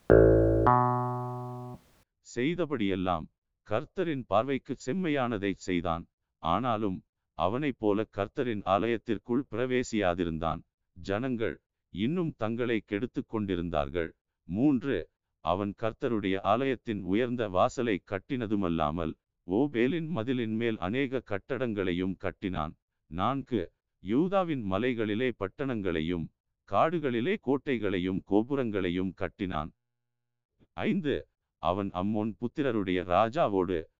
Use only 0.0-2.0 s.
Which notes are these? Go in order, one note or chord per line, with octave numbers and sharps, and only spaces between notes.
A1
B2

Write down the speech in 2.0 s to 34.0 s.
செய்தபடியெல்லாம் கர்த்தரின் பார்வைக்கு செம்மையானதை செய்தான் ஆனாலும் அவனைப் போல கர்த்தரின் ஆலயத்திற்குள் பிரவேசியாதிருந்தான். ஜனங்கள் இன்னும் தங்களை கெடுத்துக் கொண்டிருந்தார்கள். மூன்று அவன் கர்த்தருடைய ஆலயத்தின் உயர்ந்த வாசலை கட்டினதுமல்லாமல் ஓபேலின் மதிலின் மேல் அநேக கட்டடங்களையும் கட்டினான். நான்கு யூதாவின் மலைகளிலே பட்டணங்களையும் காடுகளிலே கோட்டைகளையும் கோபுரங்களையும் கட்டினான். ஐந்து அவன் அம்மோன் புத்திரருடைய ராஜாவோடு